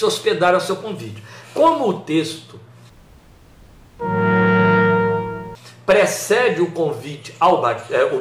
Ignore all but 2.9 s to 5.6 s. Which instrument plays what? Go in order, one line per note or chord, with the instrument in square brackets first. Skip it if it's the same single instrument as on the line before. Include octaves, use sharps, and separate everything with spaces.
[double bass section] A2 E3 F#3 [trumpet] A#4